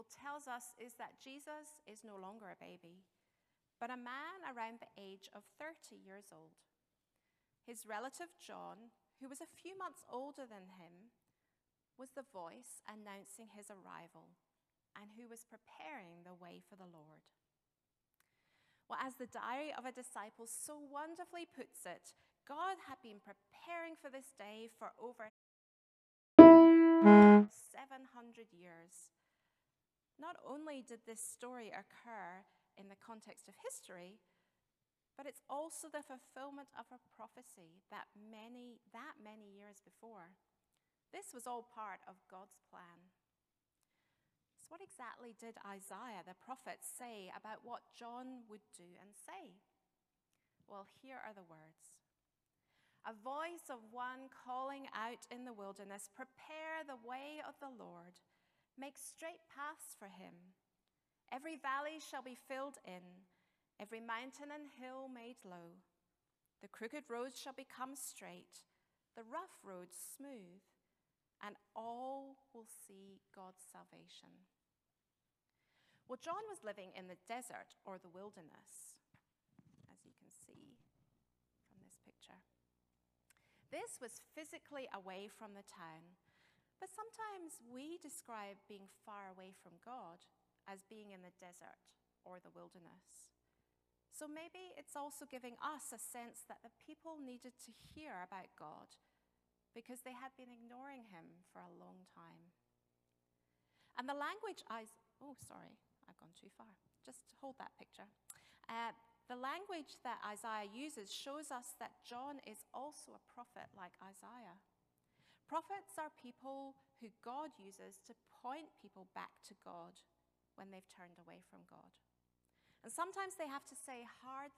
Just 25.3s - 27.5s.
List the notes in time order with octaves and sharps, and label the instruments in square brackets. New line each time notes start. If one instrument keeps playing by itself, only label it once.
[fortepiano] E4
[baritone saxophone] G#3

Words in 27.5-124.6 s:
700 years. Not only did this story occur in the context of history, but it's also the fulfillment of a prophecy that many, that many years before. This was all part of God's plan. So, what exactly did Isaiah the prophet say about what John would do and say? Well, here are the words A voice of one calling out in the wilderness, Prepare the way of the Lord Make straight paths for him. Every valley shall be filled in, every mountain and hill made low. The crooked roads shall become straight, the rough roads smooth, and all will see God's salvation. Well, John was living in the desert or the wilderness, as you can see from this picture. This was physically away from the town but sometimes we describe being far away from God as being in the desert or the wilderness. So maybe it's also giving us a sense that the people needed to hear about God because they had been ignoring him for a long time. And the language I, oh, sorry, I've gone too far. Just hold that picture. Uh, the language that Isaiah uses shows us that John is also a prophet like Isaiah. Prophets are people who God uses to point people back to God when they've turned away from God. And sometimes they have to say hard